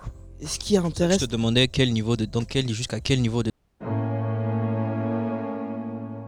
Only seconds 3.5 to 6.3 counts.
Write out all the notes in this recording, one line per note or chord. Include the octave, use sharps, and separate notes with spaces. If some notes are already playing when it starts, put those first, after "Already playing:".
A2 A#3 C#4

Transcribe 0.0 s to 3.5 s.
ce qui Je intéresse te demandais quel niveau de, dans quel, jusqu'à quel niveau de